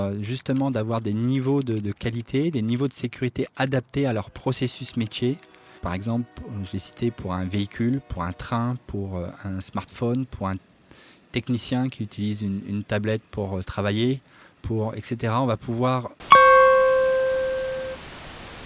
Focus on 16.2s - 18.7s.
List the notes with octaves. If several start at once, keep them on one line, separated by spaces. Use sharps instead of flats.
C5 C#6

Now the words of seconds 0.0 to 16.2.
euh, justement d'avoir des niveaux de, qualité, des niveaux de sécurité adaptés à leur processus métier. Par exemple, je l'ai cité pour un véhicule, pour un train, pour euh, un smartphone, pour un technicien qui utilise une, tablette pour travailler, pour etc. On va pouvoir